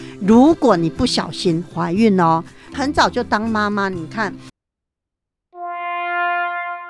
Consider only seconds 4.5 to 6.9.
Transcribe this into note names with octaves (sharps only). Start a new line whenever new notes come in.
F4